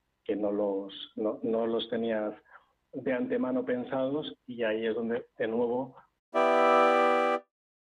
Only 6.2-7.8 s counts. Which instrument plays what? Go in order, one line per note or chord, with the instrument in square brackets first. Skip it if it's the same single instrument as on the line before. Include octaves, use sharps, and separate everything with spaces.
[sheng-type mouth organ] B3 E4 G4 D5 E5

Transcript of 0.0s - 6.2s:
que no, los, no, no los tenías de antemano pensados y ahí es donde, de nuevo,